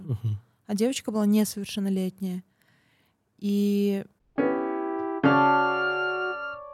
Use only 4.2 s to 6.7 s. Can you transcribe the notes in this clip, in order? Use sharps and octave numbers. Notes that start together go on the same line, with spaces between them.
B3 C#4 E4 G4
C#3 F#4 C#5 D5 A5 F6